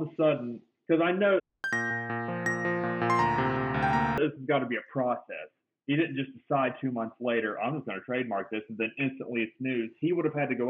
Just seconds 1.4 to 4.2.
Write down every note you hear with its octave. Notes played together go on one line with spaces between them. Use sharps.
G6
A#2 A#6
A#2
A#2
F3
A#2 A#6
F3
A#2
A#2
C6
D2 A#5
C3
C3
D2
G5
A#3 A#5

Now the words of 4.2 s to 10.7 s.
this has got to be a process, he didn't just decide two months later, I'm just going to trademark this, and then instantly it's news. He would have had to go